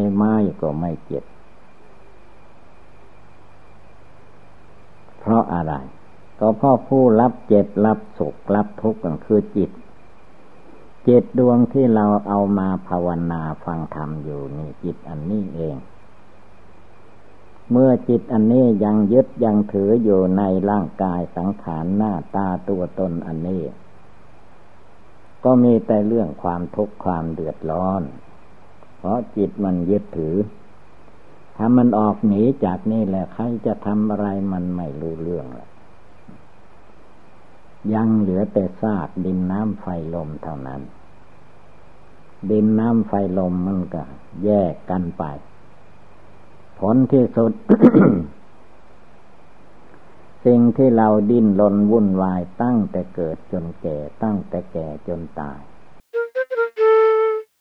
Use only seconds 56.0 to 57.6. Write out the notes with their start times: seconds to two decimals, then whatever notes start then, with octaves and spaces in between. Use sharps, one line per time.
56.14 A#4
56.35 C5
56.51 C5
56.56 A#4
56.78 A4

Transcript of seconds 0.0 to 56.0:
ไหม้ก็ไม่เจ็บเพราะอะไรก็เพราะผู้รับเจ็บรับสุขรับทุกข์ก็คือจิตจิตดวงที่เราเอามาภาวนาฟังธรรมอยู่นี่จิตอันนี้เองเมื่อจิตอันนี้ยังยึดยังถืออยู่ในร่างกายสังขารหน้าตาตัวตนอันนี้ก็มีแต่เรื่องความทุกข์ความเดือดร้อนเพราะจิตมันยึดถือถ้ามันออกหนีจากนี่แหละใครจะทำอะไรมันไม่รู้เรื่องละยังเหลือแต่ซากดินน้ำไฟลมเท่านั้นดินน้ำไฟลมมันก็แยกกันไปผลที่สุดสิ่งที่เราดิ้นรนวุ่นวายตั้งแต่เกิดจนแก่ ตั้งแต่แก่จนตาย